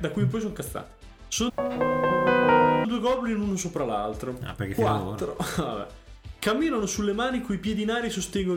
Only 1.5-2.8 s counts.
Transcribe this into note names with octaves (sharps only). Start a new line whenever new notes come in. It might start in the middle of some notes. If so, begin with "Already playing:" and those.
B3 C#5
D#3
C5
D#3
C5
F#3
B3 B4
D#3
A#4
D#3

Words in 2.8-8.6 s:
due goblin uno sopra l'altro. Ah, perché 4. Vabbè. Camminano sulle mani coi piedi in aria e sostengono